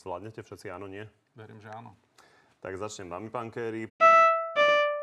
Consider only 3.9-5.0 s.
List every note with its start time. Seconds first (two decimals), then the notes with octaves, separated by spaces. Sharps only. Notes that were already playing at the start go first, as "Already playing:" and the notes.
4.01 E5
4.56 D5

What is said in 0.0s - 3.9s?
Zvládnete všetci áno, nie? Verím, že áno. Tak začnem vami, pán Kerry.